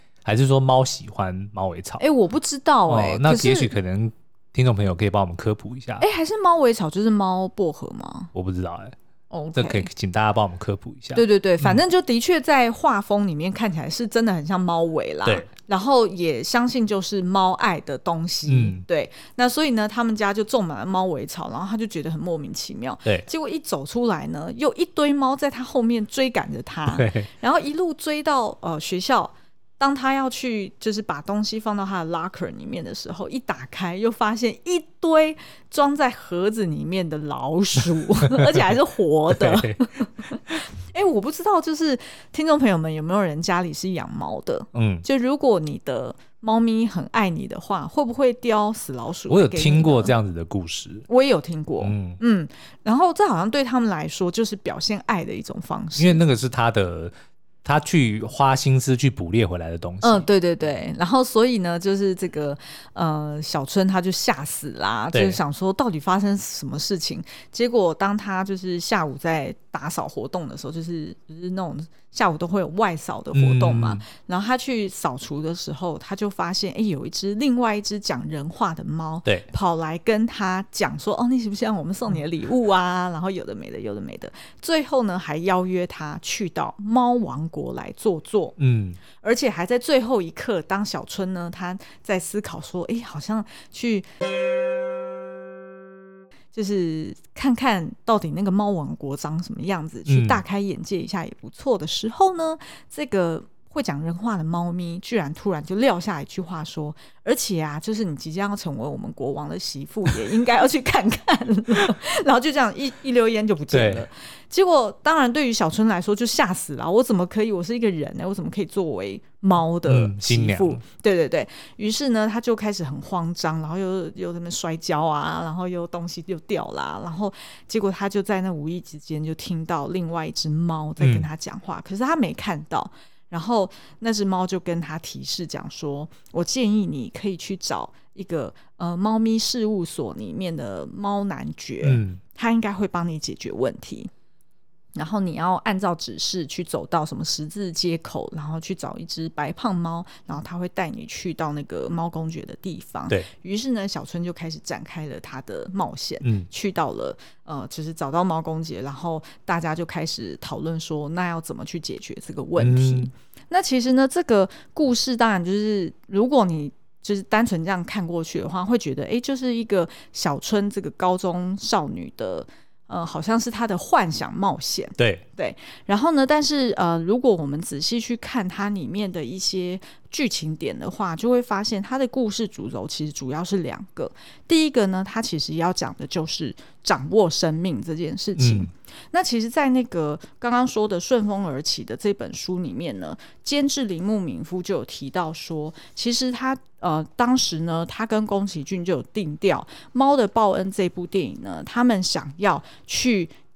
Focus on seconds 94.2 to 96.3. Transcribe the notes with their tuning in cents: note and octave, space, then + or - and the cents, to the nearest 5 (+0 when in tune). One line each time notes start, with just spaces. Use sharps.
G3 -35 C5 +0